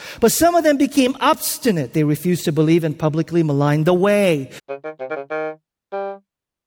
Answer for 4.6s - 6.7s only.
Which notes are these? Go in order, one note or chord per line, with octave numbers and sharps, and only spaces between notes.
C#3
D#3
C3
D#3
C#3
D#3
G3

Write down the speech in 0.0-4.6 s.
But some of them became obstinate. They refused to believe and publicly maligned the way.